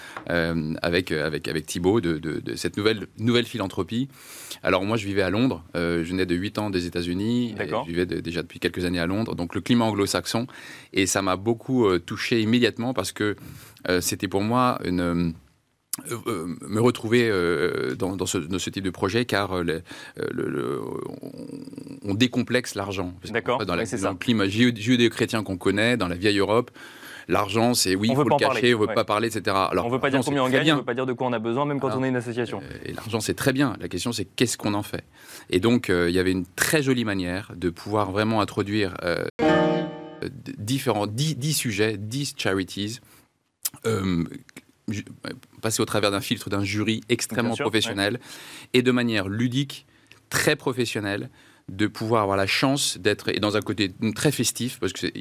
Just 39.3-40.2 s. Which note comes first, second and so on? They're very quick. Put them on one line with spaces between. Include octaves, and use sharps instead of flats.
A#3 D#3 D#4 F3 D4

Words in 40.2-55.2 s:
différents, 10, sujets, 10 charities passer au travers d'un filtre d'un jury extrêmement professionnel et de manière ludique, très professionnelle, de pouvoir avoir la chance d'être, et dans un côté très festif, parce que c'est